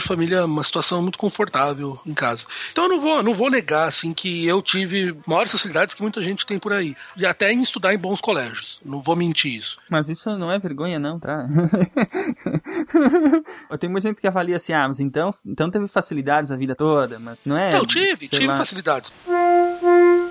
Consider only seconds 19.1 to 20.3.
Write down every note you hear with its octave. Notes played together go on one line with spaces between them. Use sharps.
F4
F4